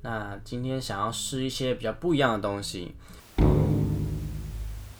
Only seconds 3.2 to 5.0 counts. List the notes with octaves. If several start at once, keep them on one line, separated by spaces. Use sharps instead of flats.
G#1 D2